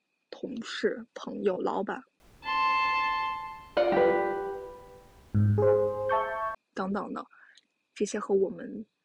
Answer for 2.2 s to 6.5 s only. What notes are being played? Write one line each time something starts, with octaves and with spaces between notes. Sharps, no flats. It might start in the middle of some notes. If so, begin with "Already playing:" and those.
A5 C6
F4 D5 F#5
G4 B4
G#2
G#4 C5
E5 A5 C#6 G6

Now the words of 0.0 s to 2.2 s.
同事、朋友、老板